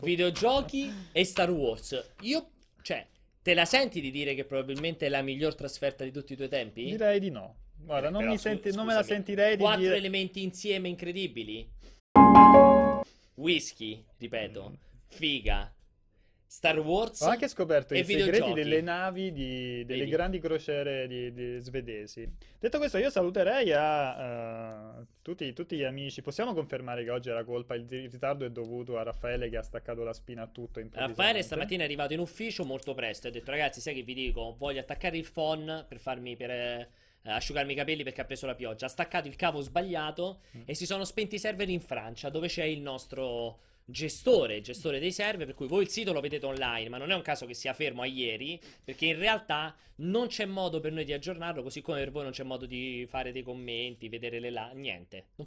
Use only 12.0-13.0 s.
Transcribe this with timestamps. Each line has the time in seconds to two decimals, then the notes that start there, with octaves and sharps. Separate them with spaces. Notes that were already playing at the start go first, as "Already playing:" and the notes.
12.16 C#2 C#3 G3 A#3 G#5 C6
12.35 G#5 C6
12.54 C#5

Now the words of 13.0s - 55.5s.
Whisky, ripeto, Mm. figa, Star Wars Ho anche scoperto i segreti videogiochi. delle navi di- delle Vedi? grandi crociere di- di svedesi. Detto questo, io saluterei a eh, tutti, tutti gli amici. Possiamo confermare che oggi era colpa, il ritardo è dovuto a Raffaele che ha staccato la spina a tutto. Raffaele stamattina è arrivato in ufficio molto presto e ha detto ragazzi sai che vi dico voglio attaccare il phon per farmi per eh, asciugarmi i capelli perché ha preso la pioggia ha staccato il cavo sbagliato Mm. e si sono spenti i server in Francia dove c'è il nostro gestore gestore dei server per cui voi il sito lo vedete online ma non è un caso che sia fermo a ieri perché in realtà non c'è modo per noi di aggiornarlo così come per voi non c'è modo di fare dei commenti vedere le la niente non